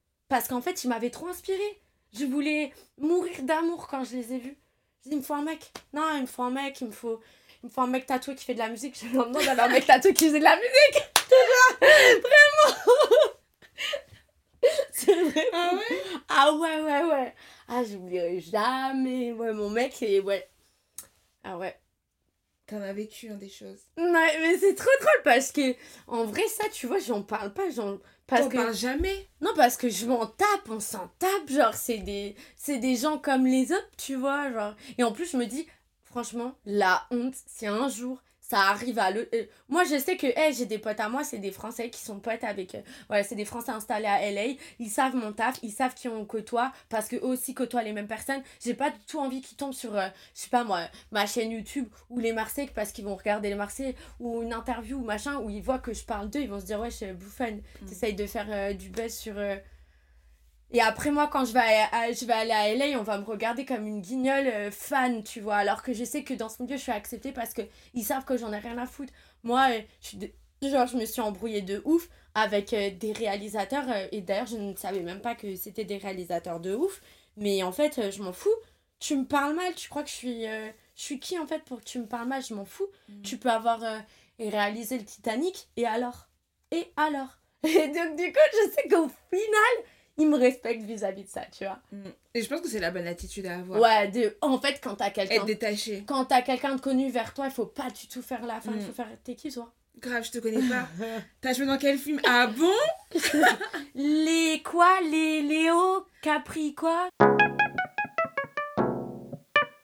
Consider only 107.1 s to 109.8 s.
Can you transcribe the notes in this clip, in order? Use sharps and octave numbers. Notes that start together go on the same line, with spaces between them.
C#2 C#3 G#3 B3
G#5
G#5
F#5
G#5
E5
C#5
D5
C#2 B2 F#3 A3 C#4
D5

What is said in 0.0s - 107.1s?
Parce qu'en fait, il m'avait trop inspiré. Je voulais mourir d'amour quand je les ai vus. Je dis, il me faut un mec. Non, il me faut un mec, il me faut, il me faut un mec tatoué qui fait de la musique. Je me demande d'avoir un mec tatoué qui faisait de la musique. Vraiment. C'est vrai. Ah ouais? Ah ouais, ouais, ouais. Ah, j'oublierai jamais. Ouais, mon mec, et ouais. Ah ouais. T'en as vécu hein, des choses. Ouais, mais c'est trop drôle parce que, en vrai, ça, tu vois, j'en parle pas. J'en... Parce T'en que... parles jamais? Non, parce que je m'en tape, on s'en tape. Genre, c'est des... c'est des gens comme les autres, tu vois. Genre. Et en plus, je me dis, franchement, la honte, si un jour ça arrive à le. euh, moi, je sais que hey, j'ai des potes à moi, c'est des Français qui sont potes avec. euh, ouais, c'est des Français installés à LA. Ils savent mon taf, ils savent qui on côtoie parce que eux aussi côtoient les mêmes personnes. J'ai pas du tout envie qu'ils tombent sur, euh, je sais pas moi, ma chaîne YouTube ou les Marseillais parce qu'ils vont regarder les Marseillais ou une interview ou machin où ils voient que je parle d'eux, ils vont se dire, ouais, je suis bouffonne. T'essayes de faire euh, du buzz sur. Et après, moi, quand je vais, à- à- je vais aller à LA, on va me regarder comme une guignole euh, fan, tu vois. Alors que je sais que dans ce milieu, je suis acceptée parce que ils savent que j'en ai rien à foutre. Moi, euh, je suis de- genre, je me suis embrouillée de ouf avec euh, des réalisateurs. et d'ailleurs, je ne savais même pas que c'était des réalisateurs de ouf. Mais en fait, je m'en fous. Tu me parles mal, tu crois que je suis. je suis qui en fait pour que tu me parles mal? Je m'en fous. Mm. Tu peux avoir réalisé le Titanic, et alors? Et alors? Et donc, du coup, je sais qu'au final, ils me respectent vis-à-vis de ça, tu vois. Mm. Et je pense que c'est la bonne attitude à avoir. Ouais, de... en fait, quand t'as quelqu'un Être détaché. quand t'as quelqu'un de connu vers toi, il faut pas du tout faire la fin, il Mm. faut faire t'es qui toi Grave, je te connais pas. T'as joué dans quel film? Ah bon? Les quoi? Les Léo? Capri quoi?